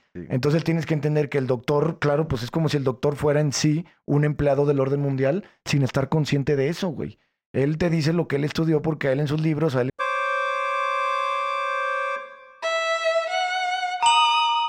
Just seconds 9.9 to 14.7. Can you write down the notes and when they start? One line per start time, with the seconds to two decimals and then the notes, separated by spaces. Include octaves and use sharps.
9.99 C5 C#5 D6
12.62 E5
13.30 F#5
14.03 A#5 D#6 F#7